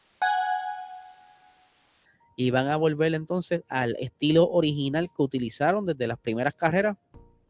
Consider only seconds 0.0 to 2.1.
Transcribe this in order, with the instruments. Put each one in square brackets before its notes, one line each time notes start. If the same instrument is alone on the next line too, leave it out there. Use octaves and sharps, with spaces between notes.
[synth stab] F#5 G#5